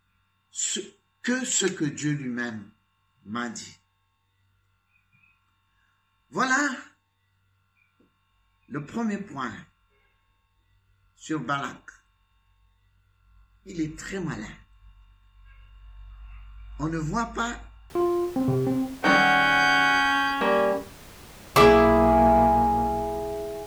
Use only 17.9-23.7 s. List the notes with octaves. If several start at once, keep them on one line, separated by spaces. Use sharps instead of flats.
F4
C4
C3
C4
D#3 F#3 G3 C#4 F#5 G6
G3 A#3
B1 A#3 E4 G#4 E5 D6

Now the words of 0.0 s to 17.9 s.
que ce que Dieu lui-même m'a dit. Voilà le premier point sur Balak. Il est très malin. On ne voit pas